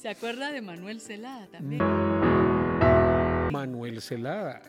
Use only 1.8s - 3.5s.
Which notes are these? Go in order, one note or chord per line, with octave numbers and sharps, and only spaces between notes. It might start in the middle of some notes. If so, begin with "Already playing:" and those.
Already playing: F#2 E3 G#3 C#5
F#1 E2 B2 G#3
E1 E2 B2 E5